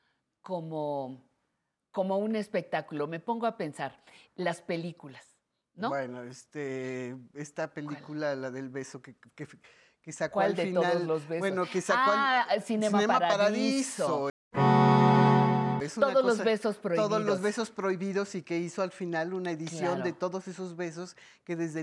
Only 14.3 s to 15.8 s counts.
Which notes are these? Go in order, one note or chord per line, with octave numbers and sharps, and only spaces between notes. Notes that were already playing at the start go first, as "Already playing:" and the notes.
C#3 F#3 A3 B3 F#4 A4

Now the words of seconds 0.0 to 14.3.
como, como un espectáculo. Me pongo a pensar, las películas, ¿no? Bueno, este, esta película, la del beso que, que, que sacó ¿Cuál al de final. todos los besos? Bueno, que sacó al- Ah, Cinema Paradiso.